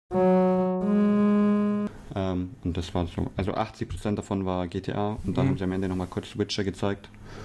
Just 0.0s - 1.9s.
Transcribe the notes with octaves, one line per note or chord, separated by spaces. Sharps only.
F#3
G#3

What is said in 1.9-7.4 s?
Ähm, und das war so, also 80% davon war GTA und dann Mhm. haben sie am Ende nochmal kurz Switcher gezeigt.